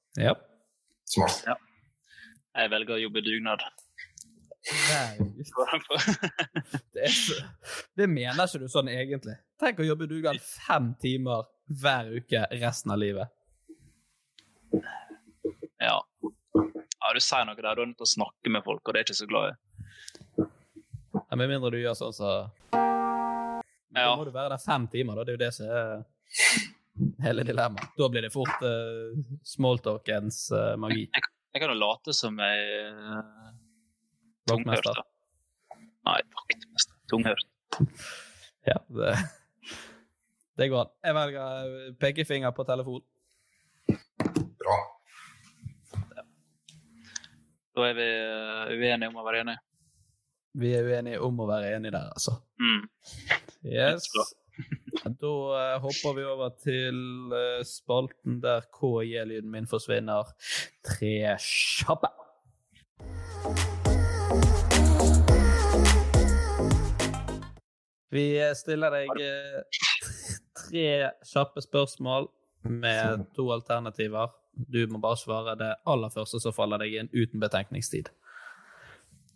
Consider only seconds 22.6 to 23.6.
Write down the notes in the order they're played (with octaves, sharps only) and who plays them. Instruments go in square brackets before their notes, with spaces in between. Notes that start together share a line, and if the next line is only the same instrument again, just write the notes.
[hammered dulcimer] A#3 G4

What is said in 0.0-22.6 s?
Ja. Smart. Ja. Jeg velger å jobbe dugnad. Nei. det, så, det mener ikke du sånn egentlig. Tenk å jobbe dugnad fem timer hver uke resten av livet. Ja. Ja du sier noe der. Du er nødt til å snakke med folk, og det er jeg ikke så glad i. Ja, med mindre du gjør sånn så